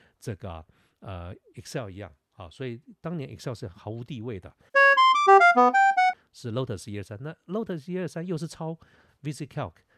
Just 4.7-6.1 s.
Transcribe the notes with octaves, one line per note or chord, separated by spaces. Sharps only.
C#5
C6
D6
G4
F5
B3
G5
F#5